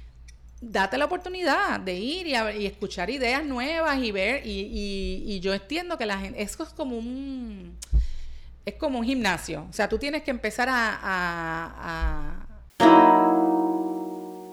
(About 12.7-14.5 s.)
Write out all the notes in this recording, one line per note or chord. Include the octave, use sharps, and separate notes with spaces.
F#3 A#3 D#4 E4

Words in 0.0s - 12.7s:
Date la oportunidad de ir y, escuchar ideas nuevas y ver, y, y, yo entiendo que la gente, eso es como un, es como un gimnasio. O sea, tú tienes que empezar a